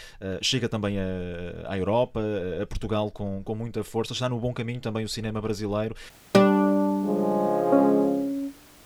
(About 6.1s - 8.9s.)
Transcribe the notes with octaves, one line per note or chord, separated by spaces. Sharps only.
G3 D4
C#3 F3 G#3
C#4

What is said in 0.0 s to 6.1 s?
uh, chega também à Europa, a Portugal com, com muita força. Está no bom caminho também o cinema brasileiro.